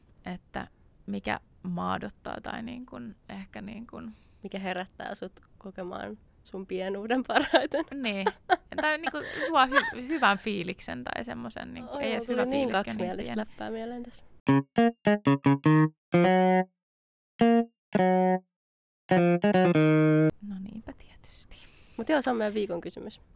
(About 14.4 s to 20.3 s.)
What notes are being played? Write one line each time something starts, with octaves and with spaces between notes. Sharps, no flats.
C#3
A#3
G#3
C#3
C#3
D#3
F3
F#3
A#3
G#3
F#3
F#3
F3
G#3
F#3
F3
D#3